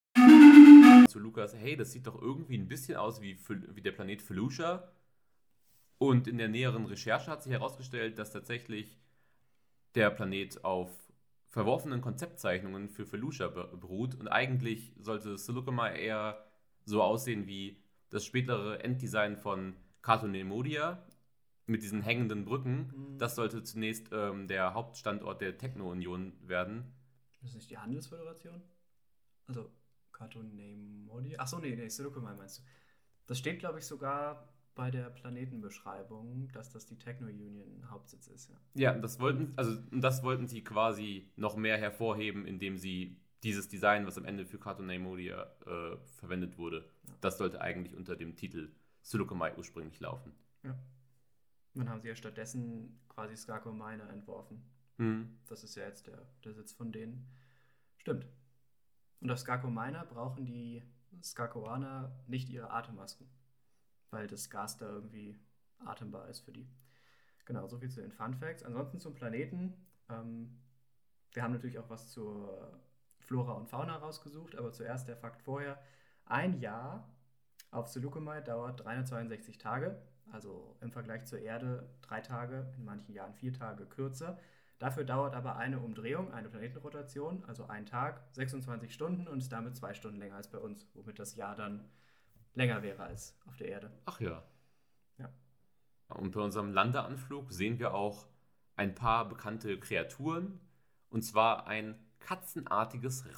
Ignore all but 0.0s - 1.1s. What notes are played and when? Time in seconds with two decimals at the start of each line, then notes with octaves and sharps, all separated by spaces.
0.16 B3
0.28 D#4
0.40 D4
0.53 D4
0.65 D4
0.82 B3